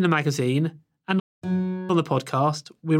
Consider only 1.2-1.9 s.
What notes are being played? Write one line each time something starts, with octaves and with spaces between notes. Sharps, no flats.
F#3